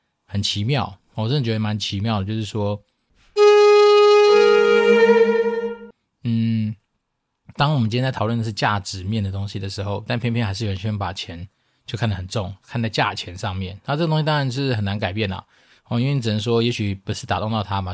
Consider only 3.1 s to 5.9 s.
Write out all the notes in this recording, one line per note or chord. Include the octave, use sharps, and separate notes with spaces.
G#4
G#3 A#4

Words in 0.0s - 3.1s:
很奇妙，我真的觉得蛮奇妙的，就是说，